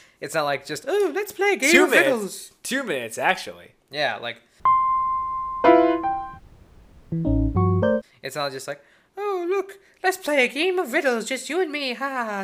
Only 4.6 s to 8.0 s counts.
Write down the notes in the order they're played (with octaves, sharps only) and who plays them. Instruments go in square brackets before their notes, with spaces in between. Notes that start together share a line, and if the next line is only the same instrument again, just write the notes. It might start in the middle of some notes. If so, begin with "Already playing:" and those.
[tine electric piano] C6
[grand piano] E4 F4 B4
G5
[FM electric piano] E3
A1 C#4 D#4
G2 F3 F#4 C#6
A3 A#4 C5 D5 G6